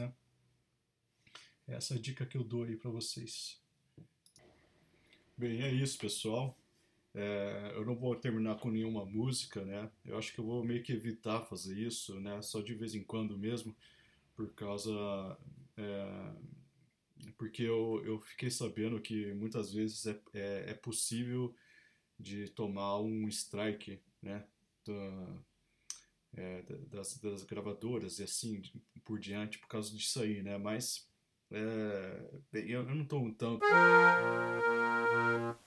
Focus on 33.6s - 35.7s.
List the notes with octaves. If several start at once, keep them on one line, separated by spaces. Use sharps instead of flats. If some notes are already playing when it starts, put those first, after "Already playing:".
G#4
F3 A#4
A#2
A#2
A#2